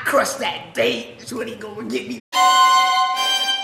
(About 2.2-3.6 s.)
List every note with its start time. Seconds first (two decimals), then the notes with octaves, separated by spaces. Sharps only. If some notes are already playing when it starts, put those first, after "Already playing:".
2.33 F#5 C6
3.16 G5 G6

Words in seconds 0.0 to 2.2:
crushed that date. Shorty gonna get me